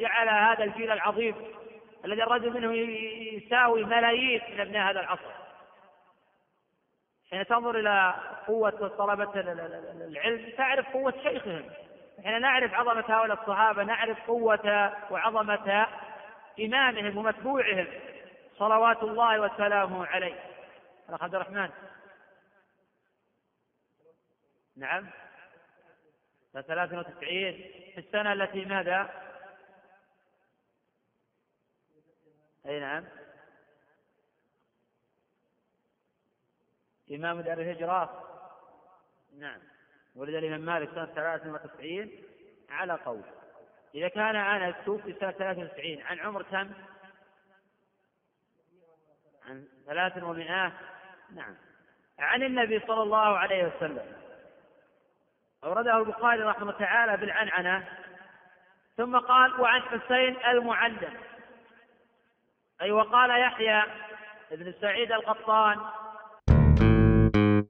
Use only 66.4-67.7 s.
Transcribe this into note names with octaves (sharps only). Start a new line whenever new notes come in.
D#1 D2
G#1 A2
G#2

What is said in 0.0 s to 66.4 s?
جعل هذا الجيل العظيم الذي الرجل منه يساوي ملايين من أبناء هذا العصر؟ حين تنظر إلى قوة طلبة العلم تعرف قوة شيخهم. حين نعرف عظمة هؤلاء الصحابة نعرف قوة وعظمة إمامهم ومتبوعهم. صلوات الله وسلامه عليه. الأخ عبد الرحمن. نعم. ثلاثة وتسعين. في السنة التي ماذا؟ أي نعم. إمام دار الهجرة. نعم. ولد الإمام مالك سنة ثلاثة وتسعين. على قول. إذا كان أنس توفي سنة ثلاثة وتسعين عن عمر كم؟ عن ثلاث ومئات نعم. عن النبي صلى الله عليه وسلم. أورده البخاري رحمه الله تعالى بالعنعنة ثم قال وعن حسين المعلم. أي وقال يحيى بن سعيد القطان